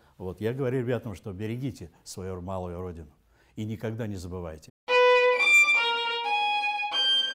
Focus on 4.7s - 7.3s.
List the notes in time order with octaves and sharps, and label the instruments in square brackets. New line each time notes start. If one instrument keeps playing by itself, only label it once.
[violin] B4
D6 D7
A#4
G#5
G6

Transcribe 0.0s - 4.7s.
Вот я говорю ребятам, что берегите свою малую родину и никогда не забывайте.